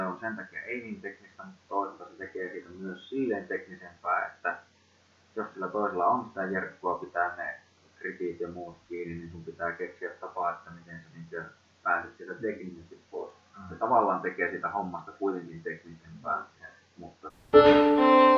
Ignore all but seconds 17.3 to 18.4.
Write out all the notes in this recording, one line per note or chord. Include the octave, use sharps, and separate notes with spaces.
D4 A4
C4